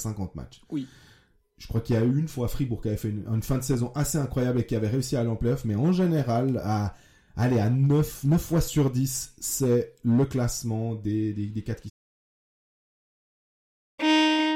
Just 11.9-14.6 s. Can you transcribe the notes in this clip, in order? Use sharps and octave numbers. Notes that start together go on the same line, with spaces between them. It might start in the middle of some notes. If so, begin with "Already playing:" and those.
D#4